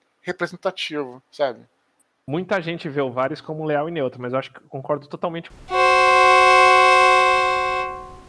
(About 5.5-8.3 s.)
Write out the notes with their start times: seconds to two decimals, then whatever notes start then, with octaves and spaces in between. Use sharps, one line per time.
5.71 F#4 C5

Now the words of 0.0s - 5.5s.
representativo, sabe? Muita gente vê o Varys como leal e neutro, mas eu acho que concordo totalmente